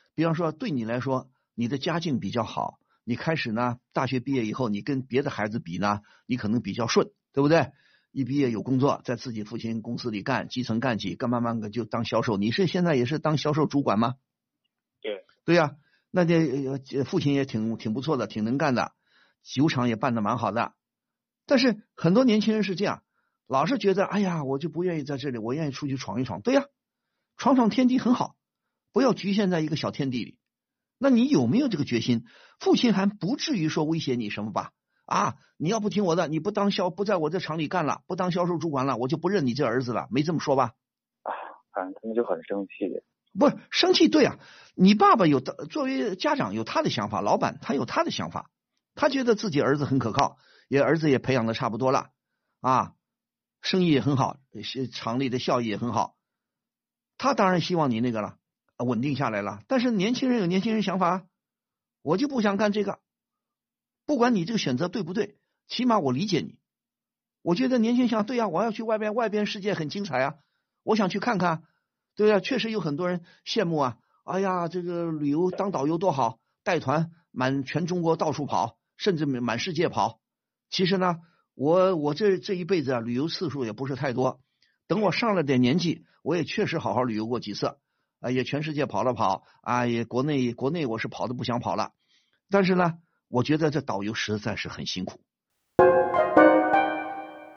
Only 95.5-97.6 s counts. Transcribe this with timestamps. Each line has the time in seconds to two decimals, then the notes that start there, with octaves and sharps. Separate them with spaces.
95.79 F#4 B4 C5 F5 G#5
96.14 D#5 F5 C6
96.37 D#4 C5 D5 F#5 A#5 D6
96.73 G5